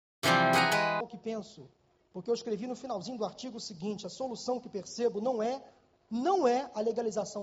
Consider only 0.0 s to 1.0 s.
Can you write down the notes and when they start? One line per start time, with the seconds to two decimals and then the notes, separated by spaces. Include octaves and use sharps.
0.23 C3 E3 F3 G3 C4
0.53 G#4 B4 F#5 G#5 A#5
0.72 G#3 B4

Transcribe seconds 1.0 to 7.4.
o que penso. Porque eu escrevi no finalzinho do artigo o seguinte: a solução que percebo não é não é a legalização